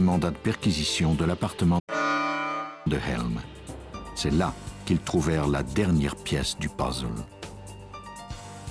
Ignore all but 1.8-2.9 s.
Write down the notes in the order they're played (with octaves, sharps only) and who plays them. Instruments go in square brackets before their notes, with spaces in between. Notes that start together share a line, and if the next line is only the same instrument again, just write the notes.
[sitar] A2 D#3 D4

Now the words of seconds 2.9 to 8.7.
de Helm. C'est là qu'ils trouvèrent la dernière pièce du puzzle.